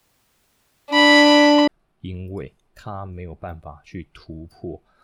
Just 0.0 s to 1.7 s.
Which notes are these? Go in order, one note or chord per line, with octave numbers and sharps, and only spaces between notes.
D4 B5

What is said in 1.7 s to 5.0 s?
因为它没有办法去突破